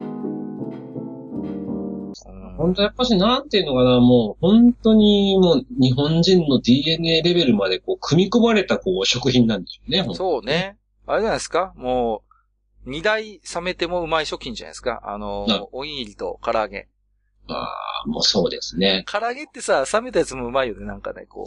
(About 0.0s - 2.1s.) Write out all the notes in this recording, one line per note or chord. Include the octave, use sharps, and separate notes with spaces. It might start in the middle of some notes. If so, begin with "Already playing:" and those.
Already playing: D#3 G#3 B3 D#4 F#4
D#3 G#3 B3 D#4 F#4
C3 E3 A3
C3 E3 A3
D#2 D3 G3 A#3 D#4
D#2 D3 G3 A#3 D#4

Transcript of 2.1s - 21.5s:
うん本当やっぱし、なんていうのかな、もう、本当にもう、日本人の DNA レベルまでこう、組み込まれたこう、食品なんでしょうね。そうね。あれじゃないですか？もう、二台冷めてもうまい食品じゃないですかあのうん、おにぎりと唐揚げ。ああ、もうそうですね。唐揚げってさ、冷めたやつもうまいよね、なんかね、こう。